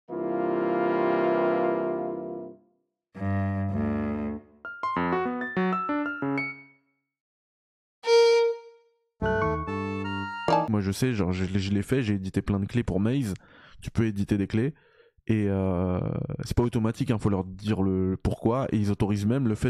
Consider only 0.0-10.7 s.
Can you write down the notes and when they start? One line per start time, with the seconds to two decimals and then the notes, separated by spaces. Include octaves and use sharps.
0.10 G2 C3 E3 A#3 E4 F4
3.16 G2
3.71 D2
4.65 F6
4.83 C6
4.96 F2
5.12 F#4
5.25 B3
5.41 A6
5.57 F#3
5.73 E6
5.89 D4
6.06 F6
6.22 C#3
6.38 C#7
8.05 A#4
9.22 C2 G2 F#3 A3 F#6
9.42 D#2 D#3 C#6
9.67 G2 A4 A5
10.04 A#5 F6
10.48 E3 A#3 D#4 D5 G#5 A5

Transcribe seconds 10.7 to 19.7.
Moi je sais, genre je, je l'ai fait, j'ai édité plein de clés pour Maze. Tu peux éditer des clés et euh, c'est pas automatique, il faut leur dire le pourquoi et ils autorisent même le fait